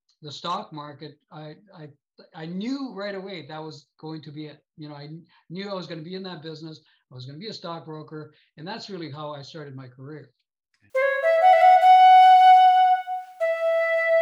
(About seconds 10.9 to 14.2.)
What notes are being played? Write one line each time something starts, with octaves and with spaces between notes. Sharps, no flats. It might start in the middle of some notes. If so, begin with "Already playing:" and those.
C5
C#5
E5
F#5
E5
F#5
F#5
E5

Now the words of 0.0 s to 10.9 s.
the stock market, I, I I knew right away that was going to be it. You know, I knew I was going to be in that business. I was going to be a stockbroker, and that's really how I started my career.